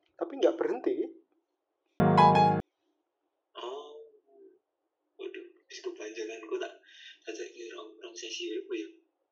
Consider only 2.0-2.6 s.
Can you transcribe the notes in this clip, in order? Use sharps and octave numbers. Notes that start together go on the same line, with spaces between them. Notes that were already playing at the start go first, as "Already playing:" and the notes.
Already playing: G#2 D#3 F#3 A#3
G#5 B5
G#5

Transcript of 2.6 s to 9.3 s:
Oh waduh wis kepanjangan ku tak tak kira rong sesi apa ya.